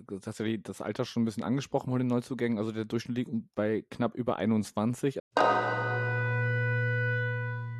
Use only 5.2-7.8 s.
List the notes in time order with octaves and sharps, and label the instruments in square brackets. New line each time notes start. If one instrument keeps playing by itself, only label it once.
[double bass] A#2 [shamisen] F#3 G#3 D#4 [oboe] B4